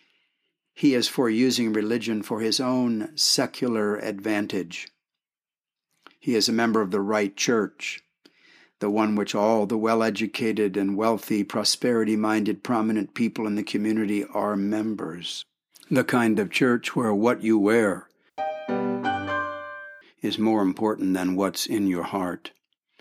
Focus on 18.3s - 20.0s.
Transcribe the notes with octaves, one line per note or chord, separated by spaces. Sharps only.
D#5 G5
B2 G3 B3
G2 D4 G5 F#6
D5 C6 G6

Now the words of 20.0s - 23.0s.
is more important than what's in your heart.